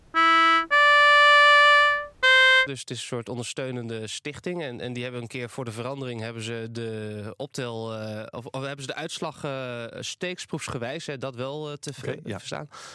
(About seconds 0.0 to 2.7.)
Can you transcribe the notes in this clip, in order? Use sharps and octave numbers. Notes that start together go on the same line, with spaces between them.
E4
D5
C5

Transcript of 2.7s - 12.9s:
Dus het is een soort ondersteunende stichting. En, en die hebben een keer voor de verandering hebben ze de optel, eh, of, of hebben ze de uitslag eh steeksproefsgewijs, hè, dat wel eh, te ver- Oké, ja.